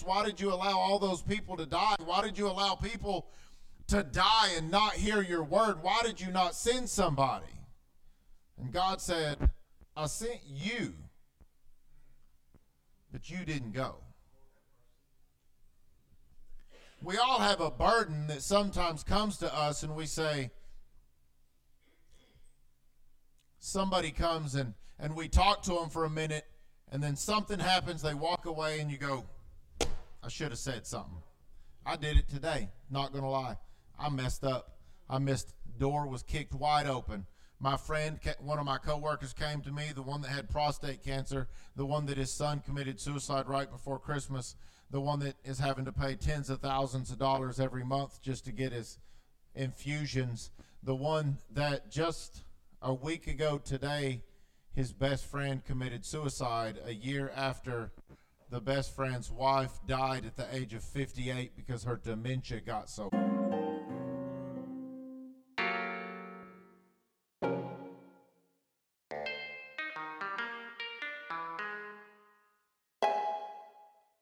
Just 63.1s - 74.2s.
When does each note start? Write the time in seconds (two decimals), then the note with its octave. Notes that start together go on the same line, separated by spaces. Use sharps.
63.12 F#3 G#3 A#3 C4 C#4 F4
63.51 D#4 A#4 G5 A5
63.87 E2 C3 F#3
64.56 C4
65.58 F#3 A#3 F4 G4 A4
67.42 C3 F3 F#3 C#4 A#4
69.11 D2
69.26 C5
69.78 D#4
69.96 D#3
70.21 G3
70.38 A#3
70.80 A#4
71.02 D4
71.30 E3
71.59 G#3
73.02 E5 G#5